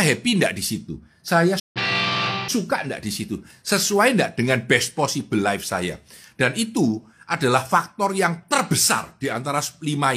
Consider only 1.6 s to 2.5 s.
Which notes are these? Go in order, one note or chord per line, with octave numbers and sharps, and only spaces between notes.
B1 G4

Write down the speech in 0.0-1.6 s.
happy enggak di situ? Saya